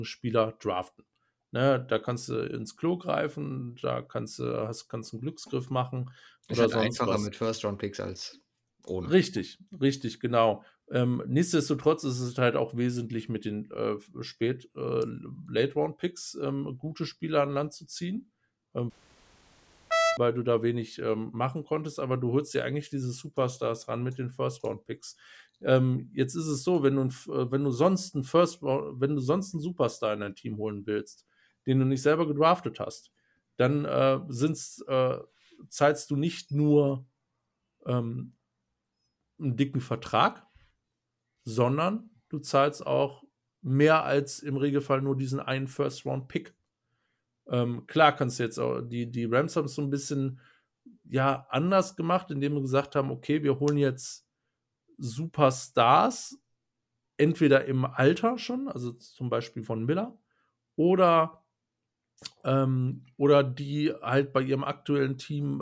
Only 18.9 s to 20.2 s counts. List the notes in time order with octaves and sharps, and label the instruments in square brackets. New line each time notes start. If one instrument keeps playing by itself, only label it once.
[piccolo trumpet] E5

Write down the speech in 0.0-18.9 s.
Spieler draften. Ne, da kannst du ins Klo greifen, da kannst du, hast, kannst einen Glücksgriff machen. Ist oder halt sonst einfacher was. mit First-Round-Picks als ohne. Richtig, richtig, genau. Ähm, nichtsdestotrotz ist es halt auch wesentlich mit den äh, spät äh, Late-Round-Picks ähm, gute Spieler an Land zu ziehen, ähm,